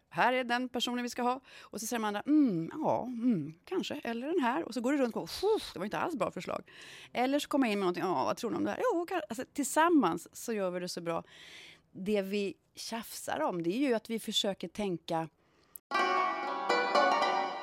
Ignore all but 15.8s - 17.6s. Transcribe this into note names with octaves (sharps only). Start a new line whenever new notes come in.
C#4 G4
F#4
E3
G3 C#4
G3 B4 D5
C#4 D5 F#5
A#5
F#3 G5 B5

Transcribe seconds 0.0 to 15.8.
Här är den personen vi ska ha. Och så säger man andra, mm, ja, mm, kanske, eller den här. Och så går det runt och det var inte alls bra förslag. Eller så kommer jag in med någonting, ja, vad tror ni om det här? Jo, alltså, tillsammans så gör vi det så bra. Det vi tjafsar om, det är ju att vi försöker tänka